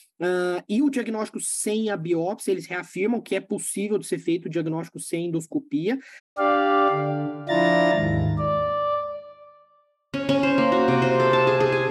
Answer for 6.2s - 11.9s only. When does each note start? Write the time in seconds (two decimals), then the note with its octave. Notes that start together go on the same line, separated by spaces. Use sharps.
6.38 D4 G4 D5 F5
6.89 D3
7.49 F3 D4 E4 F4 A#5 A6
7.94 D#2 G#2
8.38 D5
10.14 C#4
10.29 C#4
10.43 C5
10.58 A#3
10.72 F#4
10.88 C3
11.02 C5
11.20 A4
11.33 A5
11.47 G#4
11.60 G#4
11.72 G#5